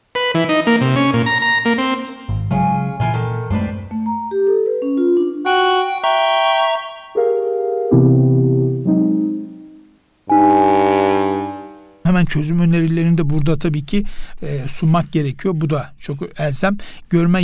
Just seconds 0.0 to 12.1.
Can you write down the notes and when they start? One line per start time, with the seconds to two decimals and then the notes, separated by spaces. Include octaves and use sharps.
0.15 B4
0.35 E3
0.49 D#4
0.67 A#3
0.81 C3
0.96 C#4
1.13 A#2
1.26 A#5
1.42 A#5
1.65 A#3
1.78 C4
2.29 G#1
2.51 C#3 F#3 G#3 C#4 F4 G#4
3.00 A#2 E3 E4 F4 G#5
3.14 D#3 A4
3.50 F#2 G#3 A3 C4 D4 B4
3.91 A3
4.06 A#5
4.31 G4
4.47 A4
4.66 B4
4.82 C#4
4.97 F4
5.17 D4
5.46 F#4 G5
6.04 E5 G5 A#5 C#6
7.15 G4 G#4 A#4 F5
7.91 C3 E3 B3 C4 E4 G4
8.85 F#3 G#3 C4 D#4
10.30 G2 D#4 G#5